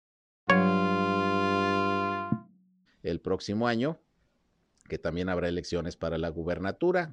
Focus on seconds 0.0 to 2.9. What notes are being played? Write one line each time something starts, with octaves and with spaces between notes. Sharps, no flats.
G2 F#3 F4 C#5